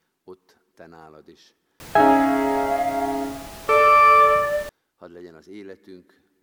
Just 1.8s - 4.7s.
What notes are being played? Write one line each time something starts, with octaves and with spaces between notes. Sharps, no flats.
C#4 D#4 G#4 E5 F5 G#5
A4 D5 D6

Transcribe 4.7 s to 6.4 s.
Hadd legyen az életünk